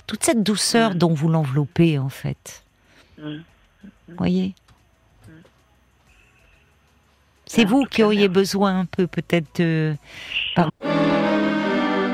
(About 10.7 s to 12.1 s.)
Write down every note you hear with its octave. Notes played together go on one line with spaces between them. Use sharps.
E3 G#3 C#4 D4
D#4
G3 B3 D4